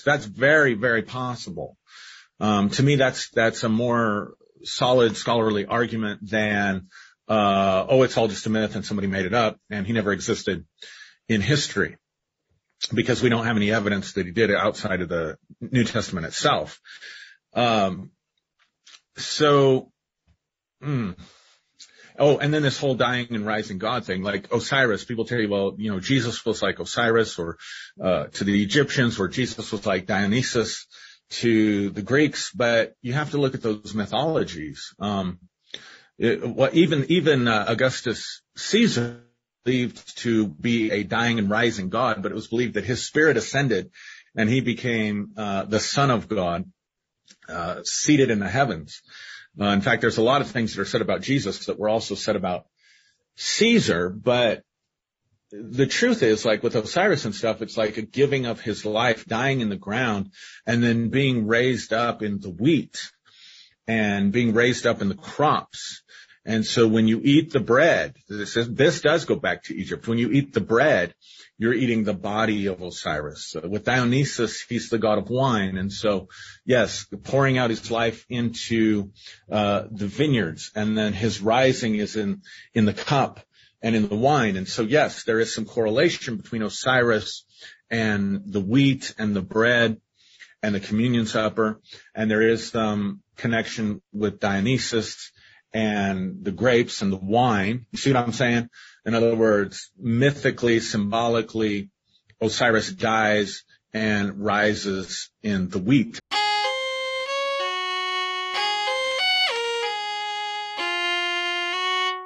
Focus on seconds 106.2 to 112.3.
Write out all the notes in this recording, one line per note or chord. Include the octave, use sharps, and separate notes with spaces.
G#4
C5
C#5
F#4
G#4
C5
F#5
A#4
G#4
F4
F#4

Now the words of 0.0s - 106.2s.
That's very, very possible. Um, to me, that's, that's a more solid scholarly argument than, uh, oh, it's all just a myth and somebody made it up and he never existed in history because we don't have any evidence that he did it outside of the New Testament itself. Um, so, mm, oh, and then this whole dying and rising God thing, like Osiris, people tell you, well, you know, Jesus was like Osiris or, uh, to the Egyptians or Jesus was like Dionysus to the Greeks, but you have to look at those mythologies. Um, it, what even, even, uh, Augustus Caesar believed to be a dying and rising God, but it was believed that his spirit ascended and he became, uh, the son of God uh, seated in the heavens. Uh, in fact, there's a lot of things that are said about Jesus that were also said about Caesar, but the truth is like with Osiris and stuff, it's like a giving of his life, dying in the ground and then being raised up in the wheat and being raised up in the crops. And so when you eat the bread, this, is, this does go back to Egypt. When you eat the bread, you're eating the body of Osiris. With Dionysus, he's the god of wine. And so, yes, pouring out his life into, uh, the vineyards and then his rising is in, in the cup and in the wine. And so yes, there is some correlation between Osiris and the wheat and the bread and the communion supper. And there is some connection with Dionysus and the grapes and the wine. You see what I'm saying? In other words, mythically, symbolically, Osiris dies and rises in the wheat,